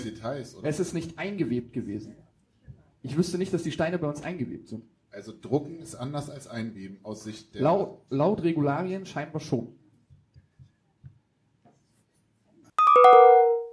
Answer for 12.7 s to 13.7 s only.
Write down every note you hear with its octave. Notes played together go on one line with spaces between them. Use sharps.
D#6
D6
B4
F#5
A#4